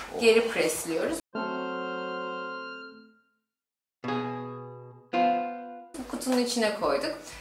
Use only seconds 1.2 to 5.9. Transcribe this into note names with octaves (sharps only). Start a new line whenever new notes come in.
F#3 A3 C4 A4 C5 F6
B2 G#4
B3 F4 C5